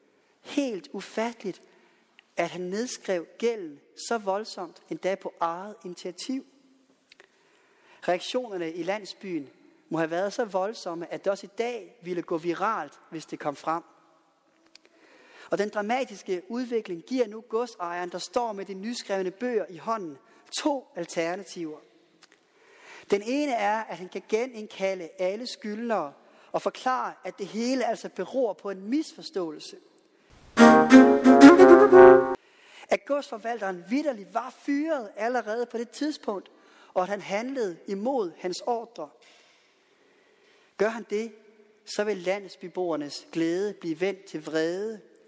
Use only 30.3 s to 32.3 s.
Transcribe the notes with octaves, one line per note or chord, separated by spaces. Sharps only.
C3 D#3 A#3
A#2 C#3 C4
A#2 C#3 C4
C#4
F4
C3 F#4
F4
G#4
C3 F#4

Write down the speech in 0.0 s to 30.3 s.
helt ufatteligt, at han nedskrev gælden så voldsomt endda på eget initiativ. Reaktionerne i landsbyen må have været så voldsomme, at det også i dag ville gå viralt, hvis det kom frem. Og den dramatiske udvikling giver nu godsejeren, der står med de nyskrevne bøger i hånden, to alternativer. Den ene er, at han kan genindkalde alle skyldnere og forklare, at det hele altså beror på en misforståelse.